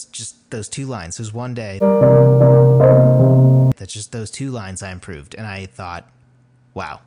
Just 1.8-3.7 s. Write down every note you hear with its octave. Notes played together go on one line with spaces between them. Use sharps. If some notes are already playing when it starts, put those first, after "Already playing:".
Already playing: G3 A#4 D5
C3 A#4 D5
C3 A#4 D5
C3 C5 D#5
C3